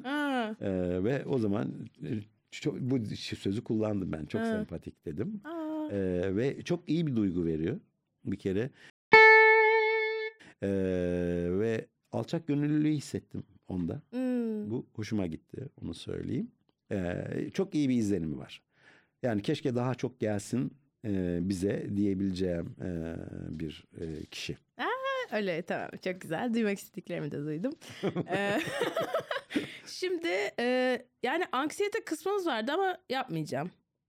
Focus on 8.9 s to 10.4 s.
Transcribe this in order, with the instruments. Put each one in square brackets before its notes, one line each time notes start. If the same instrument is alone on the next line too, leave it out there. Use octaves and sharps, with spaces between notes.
[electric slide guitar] A4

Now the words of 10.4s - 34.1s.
E, ve alçak gönüllülüğü hissettim onda. Hmm. Bu hoşuma gitti onu söyleyeyim. E, çok iyi bir izlenimi var. Yani keşke daha çok gelsin e, bize diyebileceğim e, bir e, kişi. Öyle tamam çok güzel. Duymak istediklerimi de duydum. Ee, Şimdi e, yani anksiyete kısmımız vardı ama yapmayacağım.